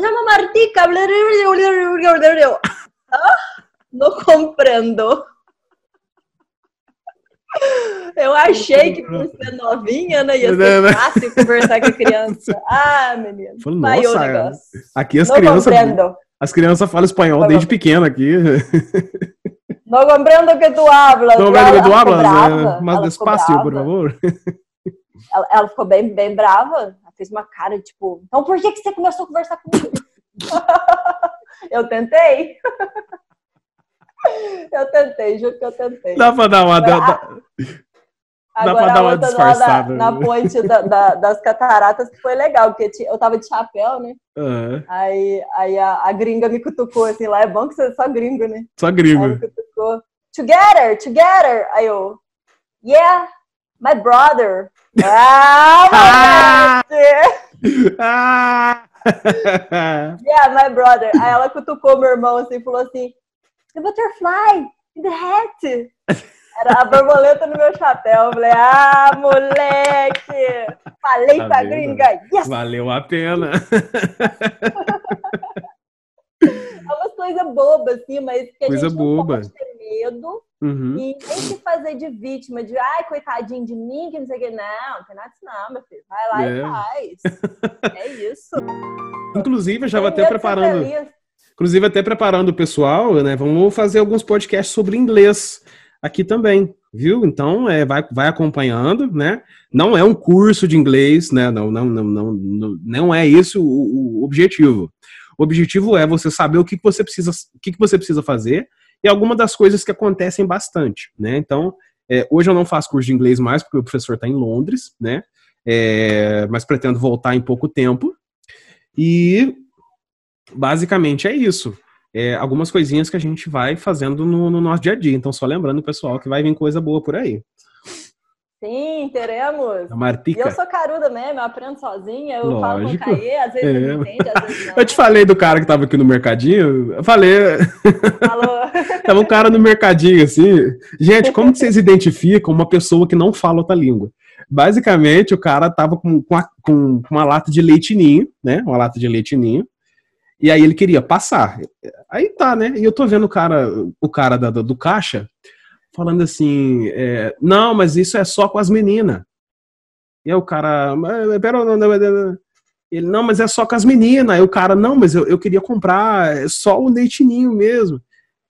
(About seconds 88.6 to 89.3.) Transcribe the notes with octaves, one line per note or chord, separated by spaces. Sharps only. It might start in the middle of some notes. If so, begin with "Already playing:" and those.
Already playing: A#2 G3 A#3
A#5
C6
D6
C6